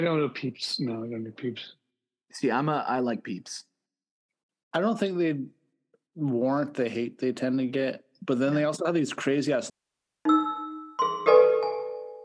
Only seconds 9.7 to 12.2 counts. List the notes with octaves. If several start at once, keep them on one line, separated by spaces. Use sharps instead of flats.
D#4 E6
G#4 C6
G4 A4 B4 D5 G#5
G#5